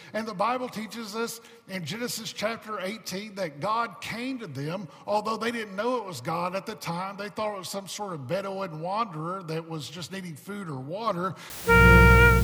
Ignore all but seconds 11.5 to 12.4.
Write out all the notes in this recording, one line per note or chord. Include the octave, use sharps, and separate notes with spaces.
B1 G#2 F3 A#4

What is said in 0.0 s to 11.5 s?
And the Bible teaches us in Genesis chapter 18 that God came to them, although they didn't know it was God at the time. They thought it was some sort of Bedouin wanderer that was just needing food or water.